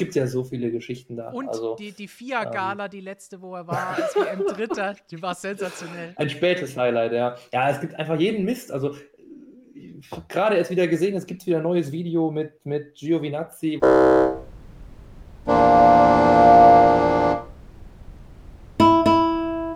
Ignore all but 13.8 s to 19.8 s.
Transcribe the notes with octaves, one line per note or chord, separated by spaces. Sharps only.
C2
E2 A#2 F3 A#3 D4
E4
E4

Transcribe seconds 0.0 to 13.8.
gibt ja so viele Geschichten da. Und also, die, die FIA-Gala, ähm, die letzte, wo er war, als WM-Dritter, die war sensationell. Ein spätes Highlight, ja. Ja, es gibt einfach jeden Mist. Also gerade erst wieder gesehen, es gibt wieder ein neues Video mit, mit Giovinazzi,